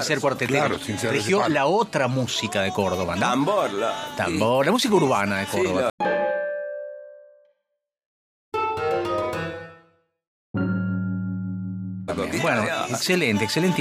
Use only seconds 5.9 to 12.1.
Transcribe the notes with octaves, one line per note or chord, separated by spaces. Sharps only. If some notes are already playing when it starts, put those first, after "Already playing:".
C5 D5 G#5
A4
D#3
F3
D#4
B3
E3
G#2 F#3 C#4 F6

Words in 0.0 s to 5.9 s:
ser cuarteteros. claro, sin ser de Tejió la otra música de Córdoba, ¿no? Tambor, loco. Tambor, la música urbana de Sí, Córdoba loco,